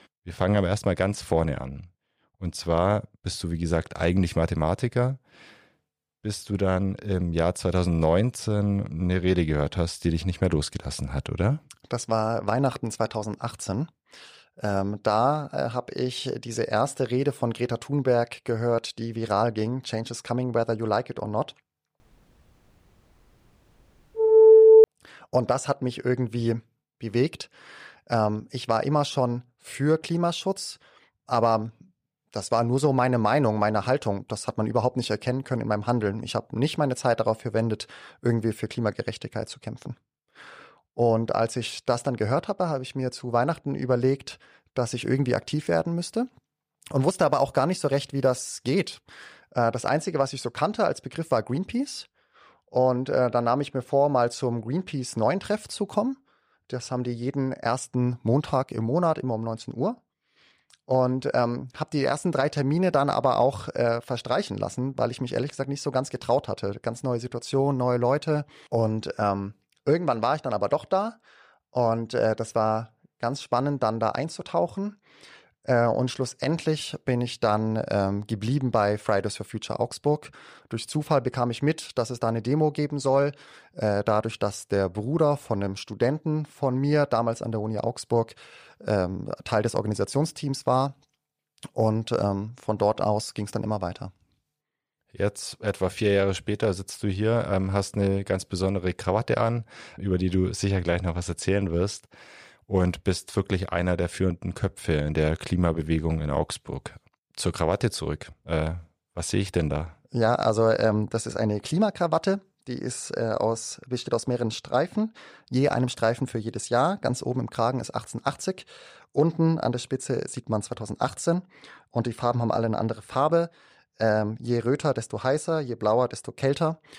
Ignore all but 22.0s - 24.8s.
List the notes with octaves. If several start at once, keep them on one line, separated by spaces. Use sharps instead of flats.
A4